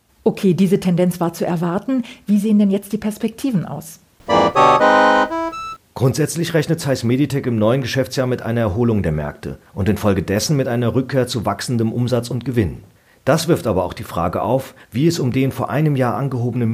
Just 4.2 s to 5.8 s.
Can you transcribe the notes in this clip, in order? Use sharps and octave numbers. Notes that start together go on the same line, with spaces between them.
F2 G#2 E3 A#3 D5 B5
B2 D3 G4 A4 C#5 D#6
G#3 C4 D#4 B4 D#5
E4
E6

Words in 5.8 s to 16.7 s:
Grundsätzlich rechnet Zeiss Meditech im neuen Geschäftsjahr mit einer Erholung der Märkte und infolgedessen mit einer Rückkehr zu wachsendem Umsatz und Gewinn. Das wirft aber auch die Frage auf, wie es um den vor einem Jahr angehobenen